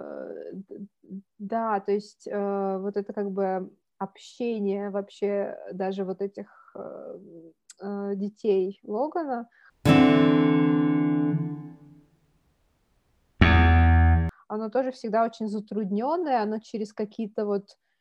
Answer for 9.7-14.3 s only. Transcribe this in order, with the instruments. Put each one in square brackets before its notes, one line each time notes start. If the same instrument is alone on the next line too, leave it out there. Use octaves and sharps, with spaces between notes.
[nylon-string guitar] D3 E3 C4
[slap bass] E2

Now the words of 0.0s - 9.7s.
да, то есть вот это как бы общение вообще даже вот этих э, детей Логана,